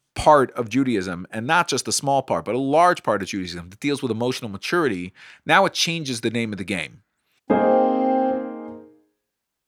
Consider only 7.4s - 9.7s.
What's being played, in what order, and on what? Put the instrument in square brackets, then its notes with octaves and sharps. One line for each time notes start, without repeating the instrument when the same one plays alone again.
[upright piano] A#3 D#4 G#4 C5 [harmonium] C4